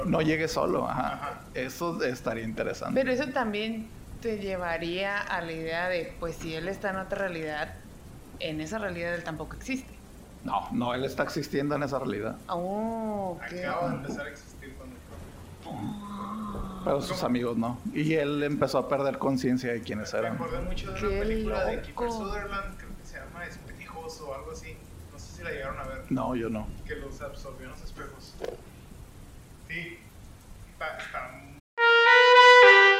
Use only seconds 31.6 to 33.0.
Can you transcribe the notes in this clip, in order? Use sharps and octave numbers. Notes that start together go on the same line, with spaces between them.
A#4
B4
B4
G4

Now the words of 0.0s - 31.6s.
No llegué solo, ajá. Ajá. Eso estaría interesante. Pero eso también te llevaría a la idea de, pues si él está en otra realidad, en esa realidad él tampoco existe. No, no, él está existiendo en esa realidad. Oh, ok. Acaba de empezar a existir cuando Pero sus ¿Cómo? amigos no. Y él empezó a perder conciencia de quiénes Me eran. acordé mucho de una película de. Kiefer Sutherland, creo que se llama Espejos o algo así. No sé si la llegaron a ver. No, yo no. Que los absorbió en los espejos. Sí, está, está